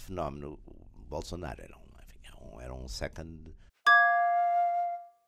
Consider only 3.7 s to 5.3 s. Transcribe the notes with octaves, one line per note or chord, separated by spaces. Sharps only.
F5 D6 G#6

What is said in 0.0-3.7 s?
fenómeno o Bolsonaro era um, enfim, era um second